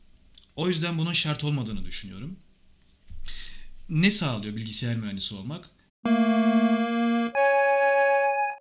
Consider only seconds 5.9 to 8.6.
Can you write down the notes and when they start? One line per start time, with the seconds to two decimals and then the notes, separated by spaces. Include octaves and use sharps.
6.06 A3 A#3
7.35 C#5 G#5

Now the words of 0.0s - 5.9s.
O yüzden bunun şart olmadığını düşünüyorum. Ne sağlıyor bilgisayar mühendisi olmak?